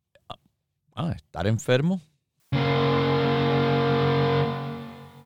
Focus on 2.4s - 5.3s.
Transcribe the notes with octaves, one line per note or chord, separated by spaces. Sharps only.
C#3 A#3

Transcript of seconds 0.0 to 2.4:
ah, estar enfermo,